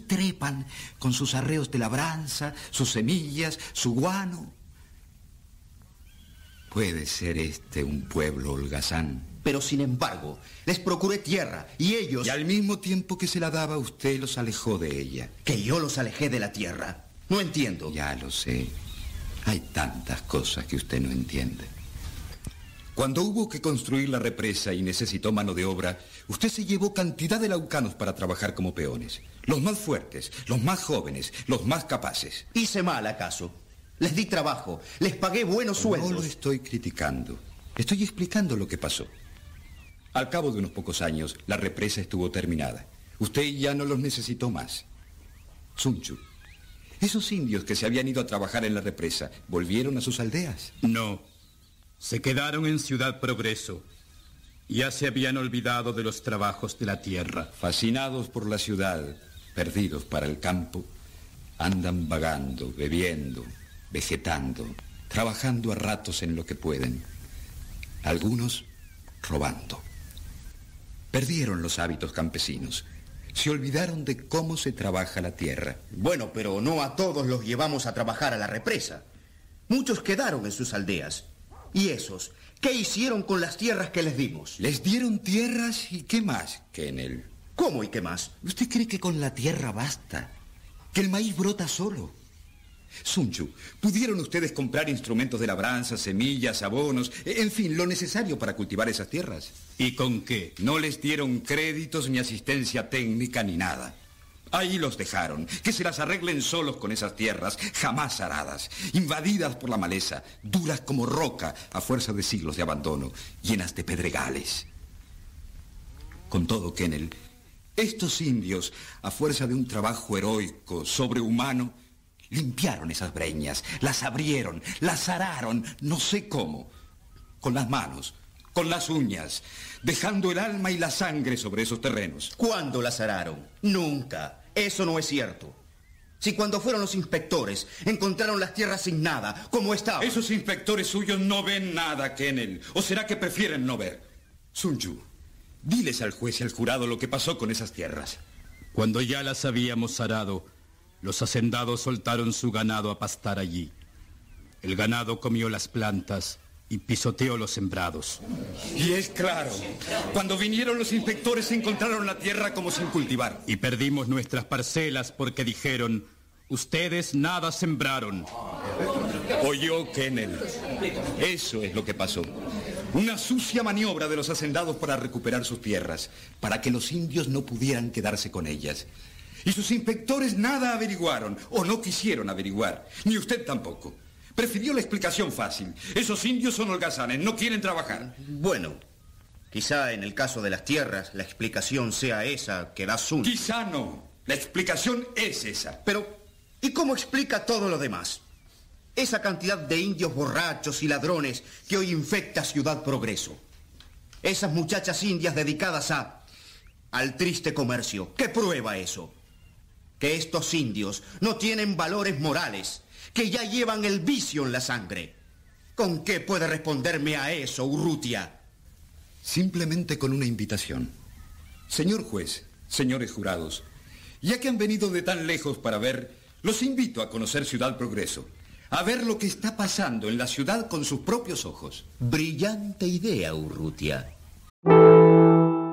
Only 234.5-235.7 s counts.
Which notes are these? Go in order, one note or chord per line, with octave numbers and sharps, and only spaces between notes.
E3 G4 A4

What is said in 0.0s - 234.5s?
trepan con sus arreos de labranza, sus semillas, su guano. Puede ser este un pueblo holgazán. Pero sin embargo, les procuré tierra y ellos... Y al mismo tiempo que se la daba, usted los alejó de ella. Que yo los alejé de la tierra. No entiendo. Ya lo sé. Hay tantas cosas que usted no entiende. Cuando hubo que construir la represa y necesitó mano de obra, usted se llevó cantidad de laucanos para trabajar como peones. Los más fuertes, los más jóvenes, los más capaces. ¿Hice mal acaso? Les di trabajo, les pagué buenos sueldos. No lo estoy criticando. Estoy explicando lo que pasó. Al cabo de unos pocos años, la represa estuvo terminada. Usted ya no los necesitó más. Sunchu, esos indios que se habían ido a trabajar en la represa, ¿volvieron a sus aldeas? No. Se quedaron en Ciudad Progreso. Ya se habían olvidado de los trabajos de la tierra. Fascinados por la ciudad, perdidos para el campo, andan vagando, bebiendo, vegetando, trabajando a ratos en lo que pueden. Algunos robando. Perdieron los hábitos campesinos. Se olvidaron de cómo se trabaja la tierra. Bueno, pero no a todos los llevamos a trabajar a la represa. Muchos quedaron en sus aldeas. ¿Y esos? ¿Qué hicieron con las tierras que les dimos? Les dieron tierras y qué más que en él. ¿Cómo y qué más? ¿Usted cree que con la tierra basta? ¿Que el maíz brota solo? Sunchu, ¿pudieron ustedes comprar instrumentos de labranza, semillas, abonos, en fin, lo necesario para cultivar esas tierras? ¿Y con qué? No les dieron créditos ni asistencia técnica ni nada. Ahí los dejaron, que se las arreglen solos con esas tierras, jamás aradas, invadidas por la maleza, duras como roca a fuerza de siglos de abandono, llenas de pedregales. Con todo, Kennel, estos indios, a fuerza de un trabajo heroico, sobrehumano, limpiaron esas breñas, las abrieron, las araron, no sé cómo, con las manos, con las uñas, dejando el alma y la sangre sobre esos terrenos. ¿Cuándo las araron? Nunca. Eso no es cierto. Si cuando fueron los inspectores encontraron las tierras sin nada, como estaban. Esos inspectores suyos no ven nada, Kennel. ¿O será que prefieren no ver? Sunju, diles al juez y al jurado lo que pasó con esas tierras. Cuando ya las habíamos arado, los hacendados soltaron su ganado a pastar allí. El ganado comió las plantas y pisoteó los sembrados. Y es claro, cuando vinieron los inspectores encontraron la tierra como sin cultivar. Y perdimos nuestras parcelas porque dijeron, ustedes nada sembraron. Oyó Kennel. Eso es lo que pasó. Una sucia maniobra de los hacendados para recuperar sus tierras, para que los indios no pudieran quedarse con ellas. Y sus inspectores nada averiguaron, o no quisieron averiguar, ni usted tampoco. Prefirió la explicación fácil. Esos indios son holgazanes, no quieren trabajar. Bueno, quizá en el caso de las tierras la explicación sea esa que da Sun. Quizá no. La explicación es esa. Pero, ¿y cómo explica todo lo demás? Esa cantidad de indios borrachos y ladrones que hoy infecta Ciudad Progreso. Esas muchachas indias dedicadas a... al triste comercio. ¿Qué prueba eso? Que estos indios no tienen valores morales que ya llevan el vicio en la sangre. ¿Con qué puede responderme a eso, Urrutia? Simplemente con una invitación. Señor juez, señores jurados, ya que han venido de tan lejos para ver, los invito a conocer Ciudad Progreso, a ver lo que está pasando en la ciudad con sus propios ojos. Brillante idea, Urrutia.